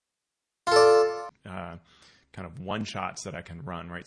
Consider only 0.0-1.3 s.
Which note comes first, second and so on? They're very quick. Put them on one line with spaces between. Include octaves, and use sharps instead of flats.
F4 A4 D5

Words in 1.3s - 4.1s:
uh, kind of one shots that I can run, right?